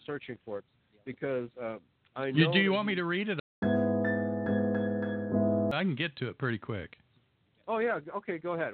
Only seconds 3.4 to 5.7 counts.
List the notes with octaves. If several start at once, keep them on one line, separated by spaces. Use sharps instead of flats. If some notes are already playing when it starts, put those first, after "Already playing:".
G#2 G#3 B3 E4 G#6
A6
G#2 G#3 B3 E4 G#6
G#6
G#6
G#2 G#3 B3 E4